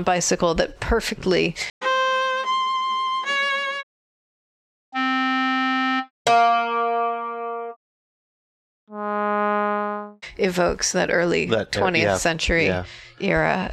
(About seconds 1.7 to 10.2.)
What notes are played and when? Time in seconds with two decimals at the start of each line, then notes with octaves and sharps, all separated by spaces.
1.82 C5
2.45 C6
3.25 C#5
4.94 C4
6.27 A#3
8.90 G#3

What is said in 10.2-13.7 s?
evokes that early That, uh, 20th yeah, century yeah. era.